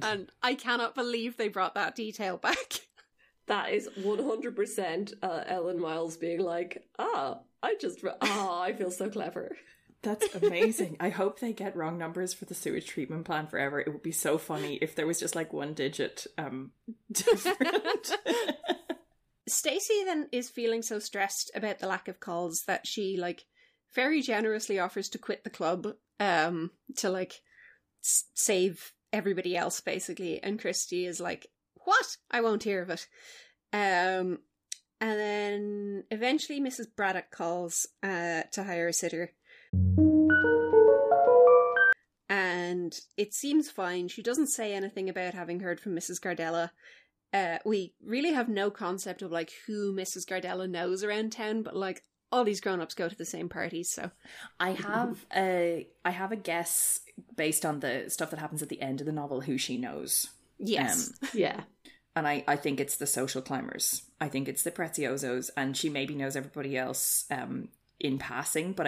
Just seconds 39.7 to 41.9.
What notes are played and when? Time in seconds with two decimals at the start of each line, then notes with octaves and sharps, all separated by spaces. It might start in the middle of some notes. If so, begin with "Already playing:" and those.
39.73 F#2
39.98 D#4
40.30 F#6
40.44 A#4
40.73 A4
40.88 C#5
41.11 F5
41.27 B4
41.47 D6
41.76 G6